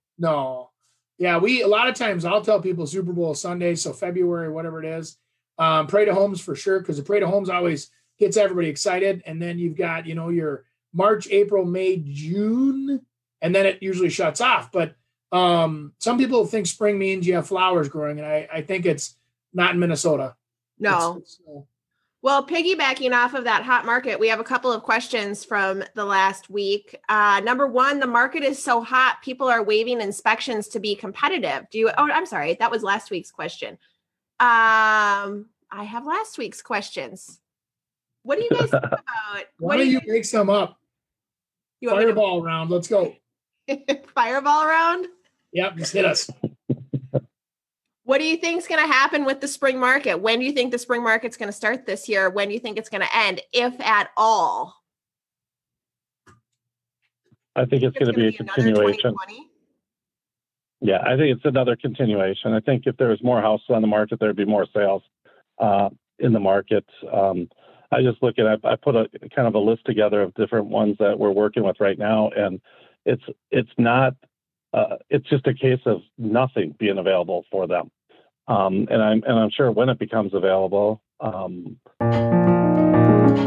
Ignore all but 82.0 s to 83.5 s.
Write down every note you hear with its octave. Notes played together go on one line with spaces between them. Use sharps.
A#2
A#2
F3
F3
D#4
D#4
A#2
G#3
C#4